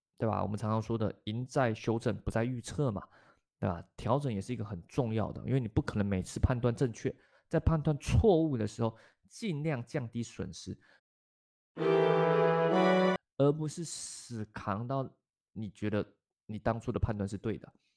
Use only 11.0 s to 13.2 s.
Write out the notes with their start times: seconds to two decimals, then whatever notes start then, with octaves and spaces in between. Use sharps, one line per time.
11.79 D#3 E3 G4 A4
12.30 G#4
12.71 F#3 F#4 D5 B5